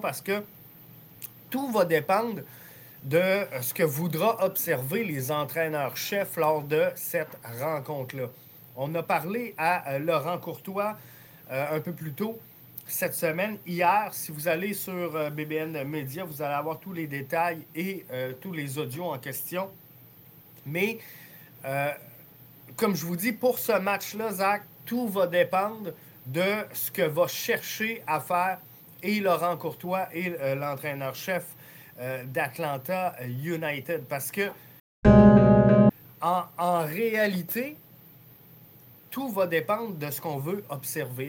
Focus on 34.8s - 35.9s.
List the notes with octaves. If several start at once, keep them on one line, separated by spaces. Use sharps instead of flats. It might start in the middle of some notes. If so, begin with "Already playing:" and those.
C#2 B2 G3 G#3
G#3
G#3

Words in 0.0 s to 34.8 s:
parce que tout va dépendre de euh, ce que voudra observer les entraîneurs-chefs lors de cette rencontre-là. On a parlé à euh, Laurent Courtois euh, un peu plus tôt cette semaine. Hier, si vous allez sur BBN Media, vous allez avoir tous les détails et tous les audios en question. Mais, comme je vous dis, pour ce match-là, Zach, tout va dépendre de ce que va chercher à faire et Laurent Courtois et euh, l'entraîneur-chef euh, d'Atlanta United. Parce que,